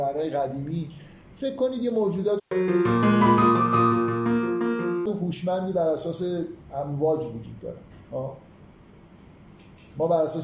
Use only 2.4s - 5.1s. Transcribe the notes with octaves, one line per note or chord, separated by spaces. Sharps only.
F#3
F3
A#2
G#3
A#2 B5
A#2 D#6
F3 D6
A#2 D#6
A#2
A#2
A#3
F3
A#3
F3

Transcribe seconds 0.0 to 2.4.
معنای قدیمی. فکر کنید یه موجودات